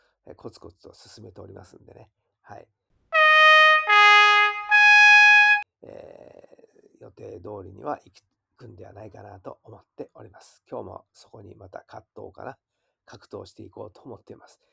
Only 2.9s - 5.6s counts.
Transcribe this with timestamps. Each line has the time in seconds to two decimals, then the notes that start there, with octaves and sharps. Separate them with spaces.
3.14 D#5
3.88 G#4
4.72 G#5